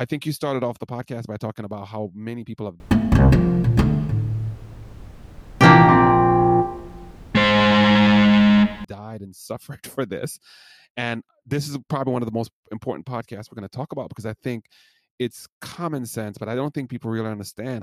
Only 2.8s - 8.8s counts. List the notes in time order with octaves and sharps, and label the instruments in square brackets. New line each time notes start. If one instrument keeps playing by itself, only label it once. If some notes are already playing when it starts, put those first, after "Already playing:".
[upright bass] A3 A#3
D#1 C2
F3 A#3
A#2
D3 A3
A2
[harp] A#1 [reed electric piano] C3 E3 [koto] A#3 D4 G4
[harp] C4 [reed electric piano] D6
[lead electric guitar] G#3 C5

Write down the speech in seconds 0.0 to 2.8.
think you started off the podcast by talking about how many people have